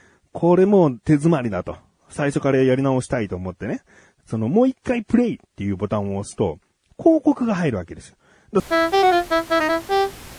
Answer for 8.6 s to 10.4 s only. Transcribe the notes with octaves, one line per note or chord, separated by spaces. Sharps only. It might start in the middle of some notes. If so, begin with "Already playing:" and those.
E4
G4
F#4
F4
E4
E4
D#4
E4
G4